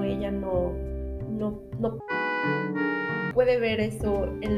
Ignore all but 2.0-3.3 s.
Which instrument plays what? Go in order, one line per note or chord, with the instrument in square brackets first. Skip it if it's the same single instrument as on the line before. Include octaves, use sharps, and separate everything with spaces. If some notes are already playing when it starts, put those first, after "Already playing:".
Already playing: [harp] G#4
[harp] G#3 B3 D#4 F#4 [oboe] B4
[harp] D3 F#3 D4
[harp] F#3 D4 G#4 [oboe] A#4
[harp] D#3 F#3 A#3 D4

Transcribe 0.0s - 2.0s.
ella no, no,